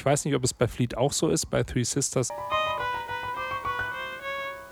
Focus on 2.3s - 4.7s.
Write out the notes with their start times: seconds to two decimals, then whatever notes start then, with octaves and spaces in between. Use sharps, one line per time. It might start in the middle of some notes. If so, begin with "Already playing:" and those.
Already playing: D5 G#5 A#5
2.38 B5
2.51 D#5 C6
2.66 B5
2.80 B4 B5
2.94 A#5
3.09 B4 A#5
3.23 B5
3.36 C5 D6
3.51 C#6
3.65 B4 C#6
3.79 F#6
3.94 C5
4.22 C#5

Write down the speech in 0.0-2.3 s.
weiß nicht, ob es bei Fleet auch so ist. Bei Three Sisters